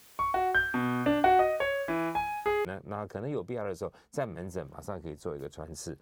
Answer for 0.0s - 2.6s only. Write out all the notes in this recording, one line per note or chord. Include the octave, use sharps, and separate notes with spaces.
C#6
F#4
G6
B2
D4
F#4
D#5
C#5
E3
G#5
G#4